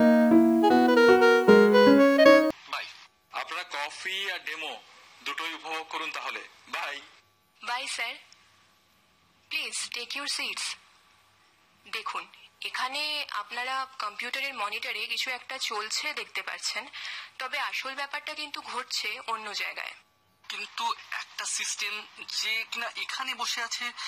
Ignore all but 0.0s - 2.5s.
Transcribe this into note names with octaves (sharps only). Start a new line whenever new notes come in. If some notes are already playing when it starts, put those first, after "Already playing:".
Already playing: A#3 D#4
E4
G#4
B3 F#4
B4
A#4
F#4
A#4
G#3 A#4
B4
C#4
C#5
D#5
D#4 C#5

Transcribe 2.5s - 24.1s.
bye. আপনারা কফি আর ডেমো দুটোই উপভোগ করুন তাহলে। Bye. Bye sir. Please take your seats দেখুন এখানে আপনারা কম্পিউটারের মনিটরে কিছু একটা চলছে দেখতে পাচ্ছেন তবে আসল ব্যাপারটা কিন্তু ঘটছে অন্য জায়গায়। কিন্তু একটা সিস্টেম যে কিনা এখানে বসে আছে